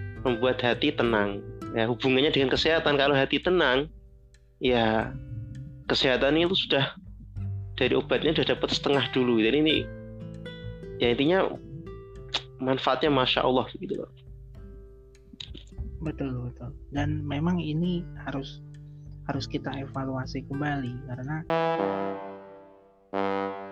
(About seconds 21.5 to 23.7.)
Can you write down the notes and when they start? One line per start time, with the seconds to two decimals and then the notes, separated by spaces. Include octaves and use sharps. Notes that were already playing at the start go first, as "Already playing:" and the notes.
Already playing: E3
21.78 G2
23.13 G2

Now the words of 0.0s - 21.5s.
membuat hati tenang. Ya, hubungannya dengan kesehatan. Kalau hati tenang, ya kesehatan itu sudah dari obatnya sudah dapat setengah dulu. Jadi ini ya intinya manfaatnya masya Allah gitu loh. Betul betul. Dan memang ini harus harus kita evaluasi kembali karena